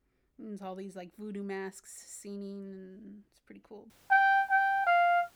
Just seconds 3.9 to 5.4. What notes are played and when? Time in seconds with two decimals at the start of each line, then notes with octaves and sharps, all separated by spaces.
4.11 G5
4.50 G5
4.87 F5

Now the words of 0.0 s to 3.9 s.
and there's all these like voodoo masks singing, and it's pretty cool.